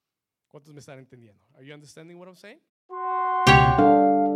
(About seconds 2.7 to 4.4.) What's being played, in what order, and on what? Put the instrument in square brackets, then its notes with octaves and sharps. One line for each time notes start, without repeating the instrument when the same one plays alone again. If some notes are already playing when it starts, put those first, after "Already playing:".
[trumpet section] F#4 C6
[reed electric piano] C#2 B2 [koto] G4 C#5
[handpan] G3 D4 A4 [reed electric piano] F5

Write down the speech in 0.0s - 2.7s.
¿Cuántos me están entendiendo? Are you understanding what I'm saying?